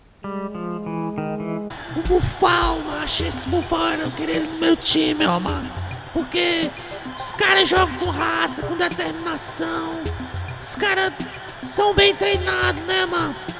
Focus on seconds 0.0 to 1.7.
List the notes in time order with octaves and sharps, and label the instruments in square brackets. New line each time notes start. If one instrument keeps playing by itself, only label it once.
[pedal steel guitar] G3 [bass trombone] G#3
[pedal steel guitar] F3
E3
D#3
E3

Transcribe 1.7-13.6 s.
o Bufal, mano. Achei esse Bufal, eu queria ele no meu time, ó, mano. Porque os caras jogam com raça, com determinação. Os caras são bem treinados, né, mano?